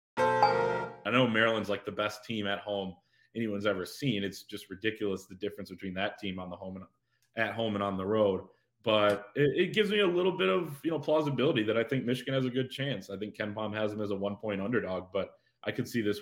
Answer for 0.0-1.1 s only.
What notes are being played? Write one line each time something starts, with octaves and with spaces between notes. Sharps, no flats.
B1 A4 C5
D2 F3 A#4 G#5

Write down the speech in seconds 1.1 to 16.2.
I know Maryland's like the best team at home anyone's ever seen. It's just ridiculous the difference between that team on the home and at home and on the road. But it, it gives me a little bit of you know plausibility that I think Michigan has a good chance. I think KenPom has them as a one point underdog, but I could see this